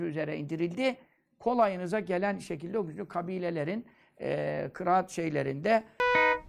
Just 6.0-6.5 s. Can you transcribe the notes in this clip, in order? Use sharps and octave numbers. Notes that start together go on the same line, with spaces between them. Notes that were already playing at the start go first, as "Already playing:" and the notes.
Already playing: B4
D#4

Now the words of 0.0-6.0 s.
üzere indirildi. Kolayınıza gelen şekilde okuyun. Kabilelerin e, kıraat şeylerinde